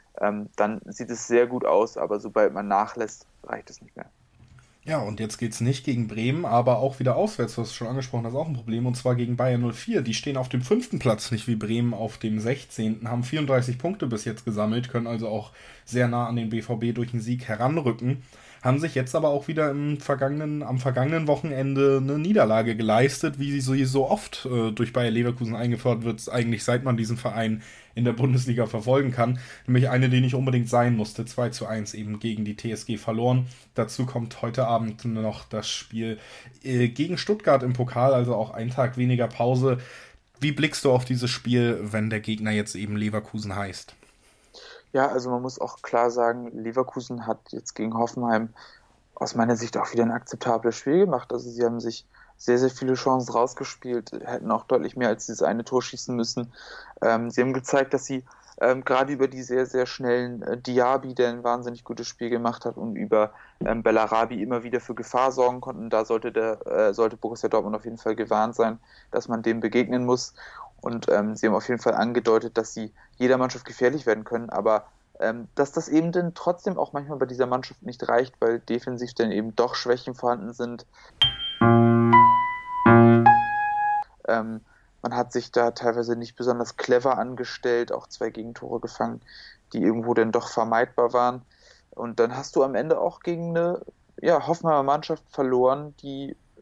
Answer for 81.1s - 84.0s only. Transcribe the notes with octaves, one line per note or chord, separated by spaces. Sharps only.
G7
A#2
B5
A#2
G#5